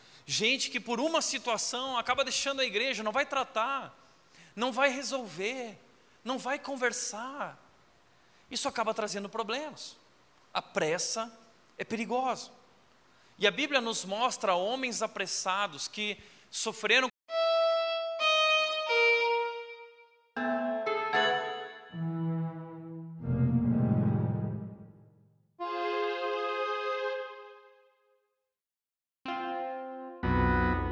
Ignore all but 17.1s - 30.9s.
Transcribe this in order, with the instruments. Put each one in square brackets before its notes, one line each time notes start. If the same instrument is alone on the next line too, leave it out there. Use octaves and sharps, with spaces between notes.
[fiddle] E5
D#5
A#4
[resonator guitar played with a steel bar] A3 C4 [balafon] B3
[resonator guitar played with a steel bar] G#4 [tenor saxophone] A4
[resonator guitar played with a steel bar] A3 G#4 B4 [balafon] F#5 [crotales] G#6 A6 F#7
[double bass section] E3
F1 B2 A#3
F1 F2 A2 D#3 G3 G#3
[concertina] F4 [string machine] G#4 C5
[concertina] D#6
[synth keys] C4 F4
[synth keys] B1 F2 [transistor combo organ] F#3 B3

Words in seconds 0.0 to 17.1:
Gente que por uma situação acaba deixando a igreja, não vai tratar, não vai resolver, não vai conversar. Isso acaba trazendo problemas. A pressa é perigosa. E a Bíblia nos mostra homens apressados que sofreram